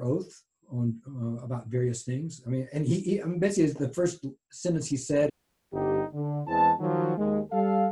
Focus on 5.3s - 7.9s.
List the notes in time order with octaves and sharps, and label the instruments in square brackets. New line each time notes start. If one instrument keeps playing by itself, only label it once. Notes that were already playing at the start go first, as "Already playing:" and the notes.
[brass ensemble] G1 G3 D#4 G4
D3
E2 E3 G#3 C4 A5
D#3 F3 F#3
D#2 G#3
G3 A4 F5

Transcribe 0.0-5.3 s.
oath on uh, about various things. I mean, and he, he I mean, basically, the first sentence he said